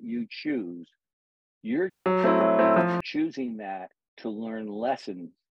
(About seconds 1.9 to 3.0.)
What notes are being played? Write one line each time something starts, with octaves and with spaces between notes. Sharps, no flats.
F#3
A3 C4 E4
F#3
A3 C4 E4
F3